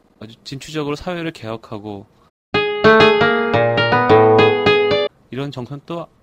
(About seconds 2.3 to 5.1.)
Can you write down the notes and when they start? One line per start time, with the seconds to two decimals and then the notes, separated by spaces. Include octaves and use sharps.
2.54 G#4
2.84 A3
3.00 G#4
3.21 A#3
3.53 A#2
3.77 A#4
3.92 B3
4.09 A2
4.39 G#4
4.66 G#4
4.91 D5